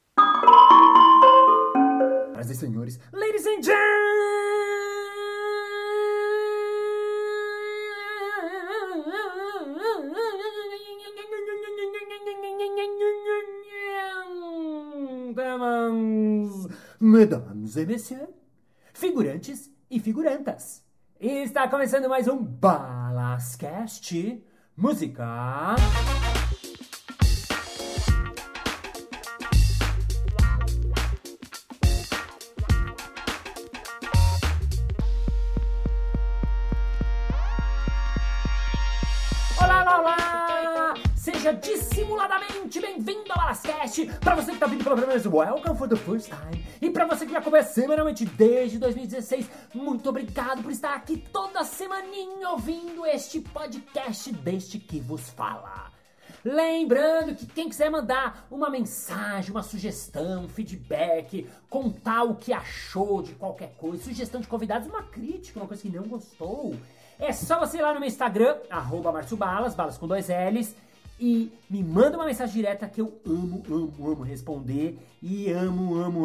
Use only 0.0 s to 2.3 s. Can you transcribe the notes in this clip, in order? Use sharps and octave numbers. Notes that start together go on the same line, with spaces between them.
D4 D#6
D6
A#4 B5
C6
E4 C#6
E4 C6
C5 C6
A4
C#4
C5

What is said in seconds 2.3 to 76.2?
Senhoras e senhores, ladies and gentlemen, mesdames et messieurs, figurantes e figurantas. Está começando mais um Balascast Música. Para você que tá vindo pela primeira vez, welcome for the first time! E para você que me acompanha semanalmente desde 2016, muito obrigado por estar aqui toda semaninha ouvindo este podcast deste que vos fala. Lembrando que quem quiser mandar uma mensagem, uma sugestão, feedback, contar o que achou de qualquer coisa, sugestão de convidados, uma crítica, uma coisa que não gostou, é só você ir lá no meu Instagram, arroba Balas, balas com dois L's, e me manda uma mensagem direta que eu amo, amo, amo responder e amo, amo,